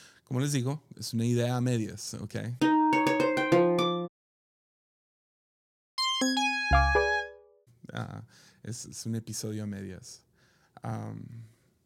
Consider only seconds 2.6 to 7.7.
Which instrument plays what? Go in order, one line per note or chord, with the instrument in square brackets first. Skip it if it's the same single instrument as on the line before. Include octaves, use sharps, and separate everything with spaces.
[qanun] D#4
C#5
C#5
C5
G5
F3
D6
[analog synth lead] C6
[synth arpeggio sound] C4 [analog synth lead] G#6
[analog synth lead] G#5
[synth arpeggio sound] C#2 F5 D6
G#4 B4 D5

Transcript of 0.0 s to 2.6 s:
Como les digo, es una idea a medias, ¿ok?